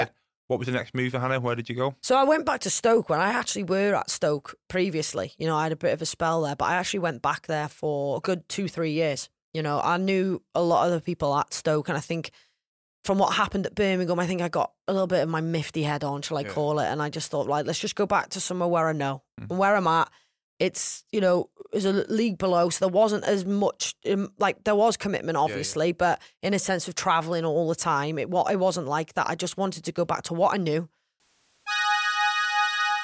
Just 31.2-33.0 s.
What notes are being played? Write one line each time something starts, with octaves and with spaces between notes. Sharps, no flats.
G#5 D#6 F#6 A#6